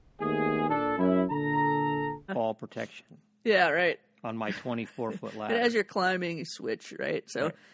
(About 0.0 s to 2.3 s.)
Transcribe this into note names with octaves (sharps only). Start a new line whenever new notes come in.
D#2 A3 B3 G#4
A#2 D4 A4
F#2 F#3 E4
A#2 D3 A4 A#5